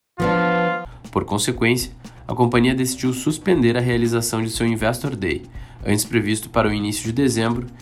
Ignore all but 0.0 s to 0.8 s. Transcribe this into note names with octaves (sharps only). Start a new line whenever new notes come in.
F3 B3 D4 F4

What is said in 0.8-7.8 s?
Por consequência, a companhia decidiu suspender a realização de seu Investor Day, antes previsto para o início de dezembro